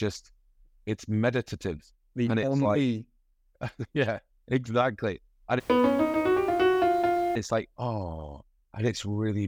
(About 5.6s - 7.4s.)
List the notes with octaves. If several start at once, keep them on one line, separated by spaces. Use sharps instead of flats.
B3
C#4
D#4
D#4
F#4
G4
F4
F#4
F4
F4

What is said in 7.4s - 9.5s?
it's like oh, and it's really